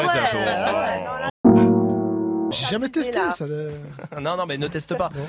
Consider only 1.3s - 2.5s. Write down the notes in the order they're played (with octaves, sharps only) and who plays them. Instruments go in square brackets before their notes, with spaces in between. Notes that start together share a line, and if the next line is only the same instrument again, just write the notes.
[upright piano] A2 F#3 A#3